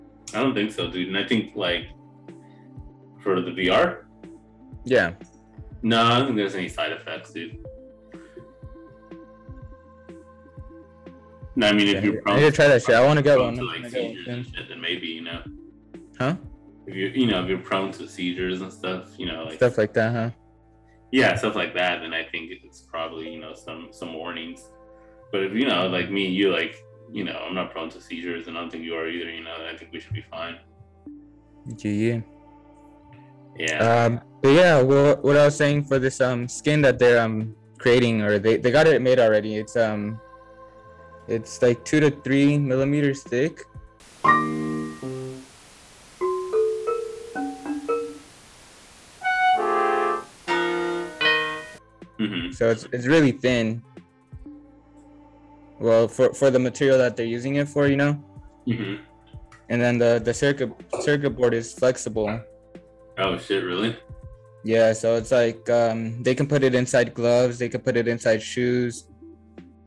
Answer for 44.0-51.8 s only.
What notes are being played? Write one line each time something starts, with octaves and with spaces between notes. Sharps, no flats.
D#2 C6 D6 A#6
C3
F#4
A4
A#4
C#4
D4
A#4
F#5
A3 C4 D4 F4 G4 G#4
F3 B3 D#4 A#4
D#3 B4 D#5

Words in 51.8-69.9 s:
hmm so it's it's really thin. Well, for for the material that they're using it for, you know, hmm and then the the circuit circuit board is flexible. Oh shit! Really? Yeah, so it's like um, they can put it inside gloves, they can put it inside shoes.